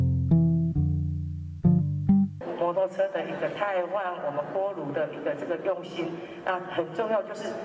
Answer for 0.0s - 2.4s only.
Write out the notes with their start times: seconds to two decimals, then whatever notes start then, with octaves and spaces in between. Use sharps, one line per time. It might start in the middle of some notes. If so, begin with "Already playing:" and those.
Already playing: F2 C3
0.31 E3
0.75 F2 D3
1.64 G2 D3 F3
2.09 G3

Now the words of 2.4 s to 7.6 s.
摩托车的一个汰换，我们锅炉的一个这个用心。那很重要就是，